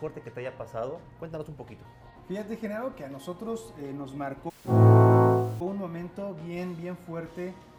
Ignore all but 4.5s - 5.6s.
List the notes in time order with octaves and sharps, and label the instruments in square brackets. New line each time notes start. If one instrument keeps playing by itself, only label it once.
[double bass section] A2 [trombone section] E3 A3 C4 D#4 F#4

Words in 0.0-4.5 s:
fuerte que te haya pasado? Cuéntanos un poquito. Fíjate, Genaro, que a nosotros eh, nos marcó